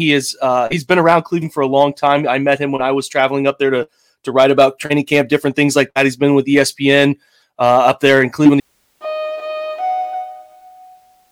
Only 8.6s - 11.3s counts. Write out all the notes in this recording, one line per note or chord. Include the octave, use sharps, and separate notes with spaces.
D#5
D#5
F#5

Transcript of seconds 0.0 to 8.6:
He is uh he's been around Cleveland for a long time. I met him when I was traveling up there to to write about training camp, different things like that. He's been with ESPN uh, up there in Cleveland.